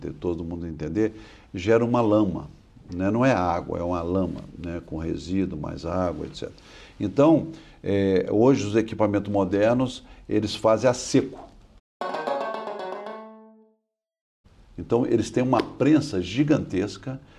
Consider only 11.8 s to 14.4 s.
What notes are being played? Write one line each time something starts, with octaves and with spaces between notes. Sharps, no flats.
F#3 F#4
C#4
D#3 D#4
C#3 C#4
A3
A3
G#3
F#3
G#3
A3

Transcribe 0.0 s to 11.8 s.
todo mundo entender, gera uma lama. Né? Não é água, é uma lama, né? com resíduo, mais água, etc. Então, é, hoje os equipamentos modernos, eles fazem a seco.